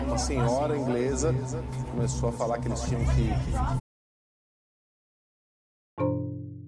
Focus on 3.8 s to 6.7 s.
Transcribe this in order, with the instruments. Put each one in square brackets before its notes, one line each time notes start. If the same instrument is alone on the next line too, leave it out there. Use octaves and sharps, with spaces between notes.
[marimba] G2 B2 E3 D4 C5 A#5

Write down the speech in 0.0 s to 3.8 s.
uma, senhora inglesa começou a falar que eles tinham que, que, que